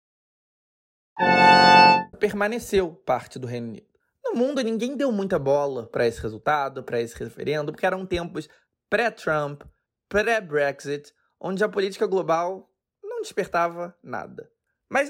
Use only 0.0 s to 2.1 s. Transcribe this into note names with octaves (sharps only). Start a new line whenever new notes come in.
F#1 D3 F3 F#5 A5